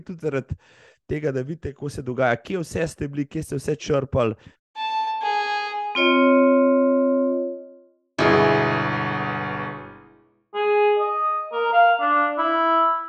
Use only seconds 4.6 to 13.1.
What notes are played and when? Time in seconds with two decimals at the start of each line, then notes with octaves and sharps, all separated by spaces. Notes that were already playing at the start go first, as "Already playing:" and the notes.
4.76 A5
5.21 G#4
5.95 C4 F4 C#5 D#5
8.19 G1 B2 G#3 E4 G#4
10.54 G#4
10.98 D#5
11.52 A#4
11.73 F5
12.01 D4
12.38 E4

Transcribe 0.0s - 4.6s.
in tudi zaradi tega, da vidite, kako se dogaja, kje vse ste bili, kje ste vse črpali,